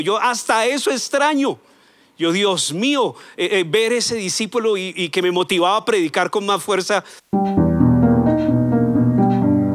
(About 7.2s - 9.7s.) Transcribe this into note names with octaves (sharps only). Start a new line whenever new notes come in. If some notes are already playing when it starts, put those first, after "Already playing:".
G3
E2
B2
A#3
D#4
B2
A#3
B2
G3
G2